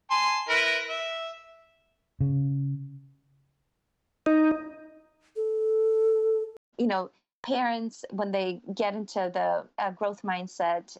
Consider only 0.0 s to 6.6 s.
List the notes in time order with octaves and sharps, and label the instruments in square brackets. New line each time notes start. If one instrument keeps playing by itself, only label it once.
[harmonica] G#5 A5 C6
E4 A#4 B4
E5
[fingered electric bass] C#3
[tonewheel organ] D#4
[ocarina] A4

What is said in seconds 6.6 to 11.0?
you know parents when they get into the uh, growth mindset